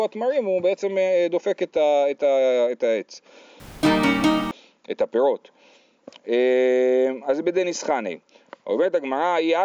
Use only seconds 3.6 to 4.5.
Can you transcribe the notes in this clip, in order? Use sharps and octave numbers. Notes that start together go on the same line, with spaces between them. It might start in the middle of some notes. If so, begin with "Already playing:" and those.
A#2 G3 A#3 D#4
C#4
D#4